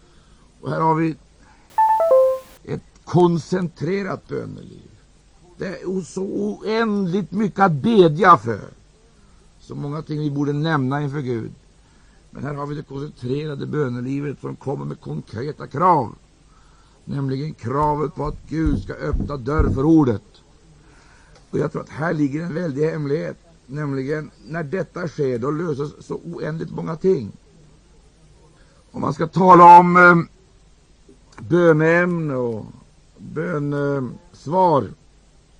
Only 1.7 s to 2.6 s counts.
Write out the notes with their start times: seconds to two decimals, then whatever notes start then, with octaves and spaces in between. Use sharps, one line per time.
1.78 A5
1.89 A5
2.00 E5
2.11 C5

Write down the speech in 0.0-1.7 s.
Och här har vi